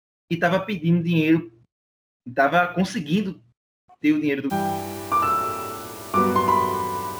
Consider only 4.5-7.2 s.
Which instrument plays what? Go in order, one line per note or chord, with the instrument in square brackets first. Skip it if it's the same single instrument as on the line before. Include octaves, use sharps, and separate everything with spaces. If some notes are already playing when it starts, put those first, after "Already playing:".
Already playing: [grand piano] G2 E3 G3 G5
D6
E6
G2 F#3 B3 D6
C6
B5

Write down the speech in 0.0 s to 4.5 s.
e tava pedindo dinheiro, tava conseguindo ter o dinheiro do